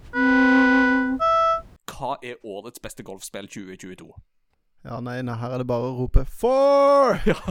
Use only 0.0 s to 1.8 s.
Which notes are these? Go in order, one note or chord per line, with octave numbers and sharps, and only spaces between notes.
C4 B4
E5